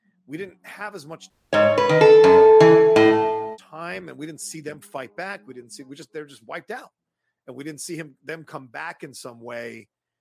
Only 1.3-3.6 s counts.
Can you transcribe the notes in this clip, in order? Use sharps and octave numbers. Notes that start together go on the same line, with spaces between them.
G#2 C#5
B4
D#3
A4
F#2
E3
A2